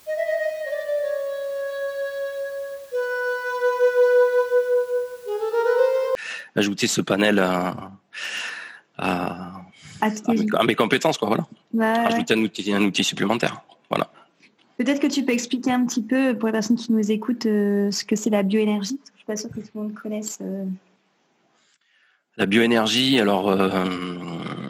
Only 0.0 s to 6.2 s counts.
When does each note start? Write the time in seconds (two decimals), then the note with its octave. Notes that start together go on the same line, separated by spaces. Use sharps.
0.07 D#5
0.16 E5
0.25 D#5
0.38 D#5
0.65 C#5
0.70 D5
1.01 C#5
2.92 B4
5.26 G#4
5.39 A4
5.51 A#4
5.64 B4
5.76 C5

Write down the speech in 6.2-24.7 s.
ajouter ce panel à, à, mes, compétences quoi. Voilà. Ajouter un outil un outil supplémentaire. Voilà. Peut-être que tu peux expliquer un petit peu pour les personnes qui nous écoutent euh, ce que c'est la bioénergie. Je suis pas sûre que tout le monde connaisse. Euh. La bioénergie, alors